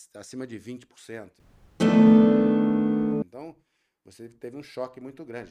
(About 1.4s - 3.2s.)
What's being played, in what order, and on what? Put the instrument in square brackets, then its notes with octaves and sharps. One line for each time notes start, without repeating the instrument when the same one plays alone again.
[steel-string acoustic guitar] D#3 A3 B3 D4